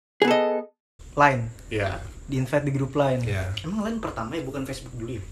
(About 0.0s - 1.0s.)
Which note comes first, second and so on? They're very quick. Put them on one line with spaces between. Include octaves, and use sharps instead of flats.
G#4 B3 A4 D#5